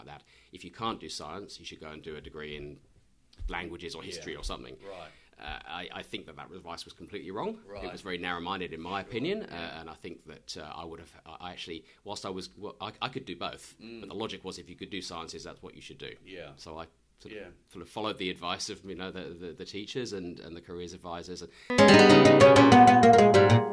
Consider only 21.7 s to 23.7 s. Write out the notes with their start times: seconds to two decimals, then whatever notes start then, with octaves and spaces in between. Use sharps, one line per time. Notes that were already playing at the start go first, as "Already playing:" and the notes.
Already playing: B3
21.78 G#3 C#4
21.88 G3
21.94 D#4
21.99 B3
22.09 C#3 D#4
22.25 D#4
22.40 B2 C#4
22.56 A#2 C#4
22.72 B3
22.87 B3
23.03 A#3
23.13 A#3
23.18 G#3
23.34 G#2 G3
23.50 A#2